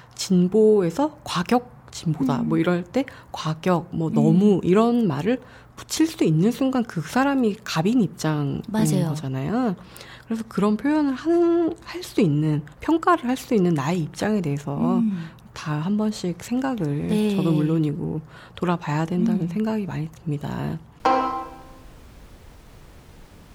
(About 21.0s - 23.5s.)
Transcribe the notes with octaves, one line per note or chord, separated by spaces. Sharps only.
C4 E4